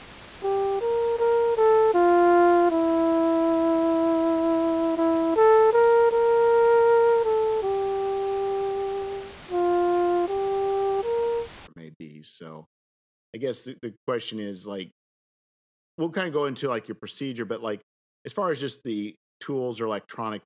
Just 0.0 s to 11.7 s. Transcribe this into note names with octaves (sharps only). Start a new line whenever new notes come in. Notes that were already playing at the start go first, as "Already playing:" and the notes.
G4
A#4
A#4
A4
F4
E4
E4
A4
A#4
A#4
A4
G4
F4
G4
A#4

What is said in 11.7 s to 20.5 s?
it may be. So, I guess the, the question is like, we'll kind of go into like your procedure, but like as far as just the tools or electronic